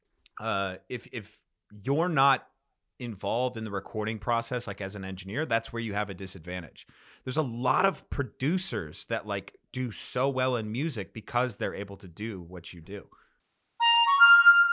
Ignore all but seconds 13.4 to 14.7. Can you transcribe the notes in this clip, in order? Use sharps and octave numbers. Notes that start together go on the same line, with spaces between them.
A#5
C#6
F6
F6